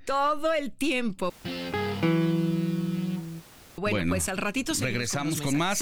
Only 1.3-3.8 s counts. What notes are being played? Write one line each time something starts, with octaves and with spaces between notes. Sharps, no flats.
F3 C4
G2 A#3 G#4
E3 F#3